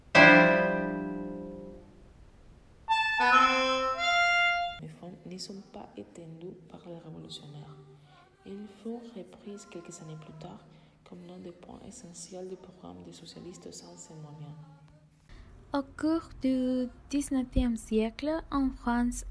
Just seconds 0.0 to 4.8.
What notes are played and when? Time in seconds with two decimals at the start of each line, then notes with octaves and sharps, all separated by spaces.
0.15 F3 G3 D4 E4 C5
2.90 A5
3.19 B3
3.32 C4 E6
3.96 F5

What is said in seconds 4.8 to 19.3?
et femmes ne sont pas étendues par les révolutionnaires. Ils furent reprises quelques années plus tard comme l'un des points essentiels du programme des socialistes sans ces moyens. Au cours du XIXe siècle, en France,